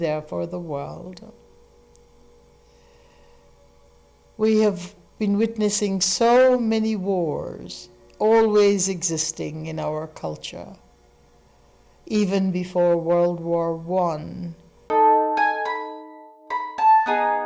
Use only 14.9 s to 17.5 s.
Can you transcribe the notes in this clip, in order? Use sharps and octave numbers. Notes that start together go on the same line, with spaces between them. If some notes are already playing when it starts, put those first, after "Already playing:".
Already playing: D#4 A4
G#5
B5
B5
A5
B3 D#4 G#4 G#5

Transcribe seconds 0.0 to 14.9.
therefore the world. We have been witnessing so many wars always existing in our culture. Even before World War I,